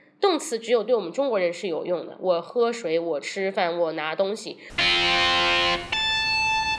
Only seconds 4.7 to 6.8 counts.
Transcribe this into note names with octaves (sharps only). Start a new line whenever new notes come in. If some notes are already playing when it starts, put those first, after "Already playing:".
C4 F4
A5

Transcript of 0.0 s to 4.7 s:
动词只有对我们中国人是有用的。我喝水，我吃饭，我拿东西。